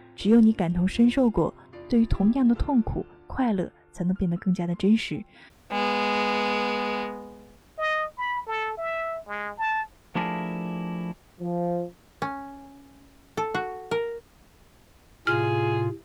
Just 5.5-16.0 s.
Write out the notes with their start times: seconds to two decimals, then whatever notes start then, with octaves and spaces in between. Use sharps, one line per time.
5.72 G#3 B3
7.78 D#5
8.17 B5
8.47 A4
8.77 E5
9.28 G#3
9.58 A5
10.15 F3 A3 D4 E4 G#4 A#4
11.40 F3
12.22 C#4
13.37 A4
13.55 F#4
13.91 A#4
15.27 A2 C3 F4 G#4 F6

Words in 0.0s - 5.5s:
只有你感同身受过，对于同样的痛苦、快乐，才能变得更加的真实。